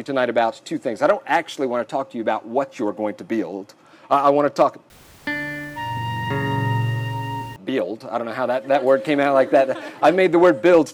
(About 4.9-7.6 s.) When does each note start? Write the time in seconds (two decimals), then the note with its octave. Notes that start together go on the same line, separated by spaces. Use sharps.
5.27 D3 D4
5.76 F#1 A#2 E3 A#5
6.30 C#3